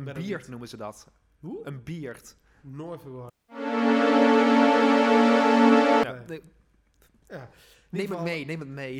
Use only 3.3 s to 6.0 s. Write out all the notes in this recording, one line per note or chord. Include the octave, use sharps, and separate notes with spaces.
A#3 C#4 D4 A4